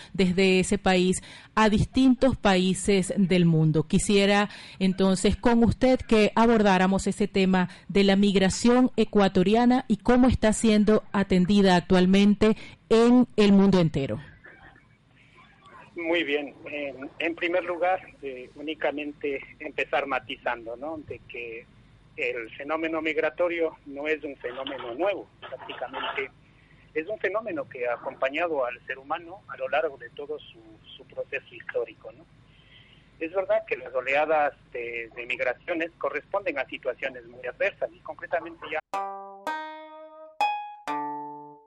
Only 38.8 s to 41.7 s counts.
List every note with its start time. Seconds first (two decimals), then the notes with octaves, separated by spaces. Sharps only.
38.94 G3
39.47 D#4
40.41 G#5
40.88 D3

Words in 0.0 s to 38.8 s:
desde ese país a distintos países del mundo. Quisiera entonces con usted que abordáramos ese tema de la migración ecuatoriana y cómo está siendo atendida actualmente en el mundo entero. Muy bien. En, primer lugar, eh, únicamente empezar matizando, ¿no? De que el fenómeno migratorio no es un fenómeno nuevo, prácticamente es un fenómeno que ha acompañado al ser humano a lo largo de todo su, proceso histórico. ¿no? Es verdad que las oleadas de, migraciones corresponden a situaciones muy adversas y concretamente ya